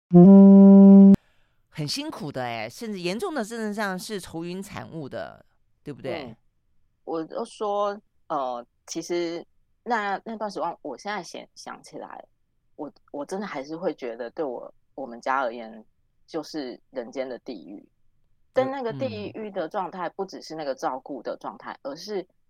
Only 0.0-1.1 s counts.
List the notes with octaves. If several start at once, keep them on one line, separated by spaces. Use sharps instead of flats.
F3
G3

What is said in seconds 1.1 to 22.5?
很辛苦的哎，甚至严重的甚至上是愁云惨雾的。对不对？嗯、我都说，呃，其实那那段时光，我现在想想起来，我我真的还是会觉得，对我我们家而言，就是人间的地狱。但那个地狱的状态，不只是那个照顾的状态，嗯、而是